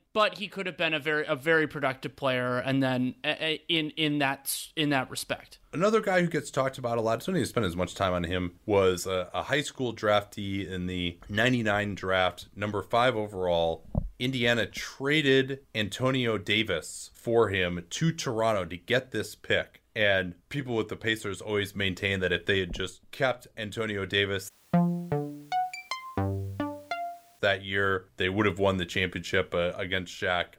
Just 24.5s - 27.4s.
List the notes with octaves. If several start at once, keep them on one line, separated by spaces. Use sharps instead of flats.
F3
D3
F#5
D7
C6
G2
D4
F5